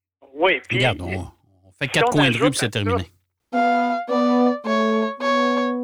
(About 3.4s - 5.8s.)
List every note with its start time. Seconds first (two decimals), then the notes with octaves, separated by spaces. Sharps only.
3.54 B3 F5
4.09 B3 D5
4.66 A3 C#5
5.21 B3 C#5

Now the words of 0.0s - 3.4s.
Oui, puis regarde, on, on fait si quatre coins de rue puis c'est ça- terminé.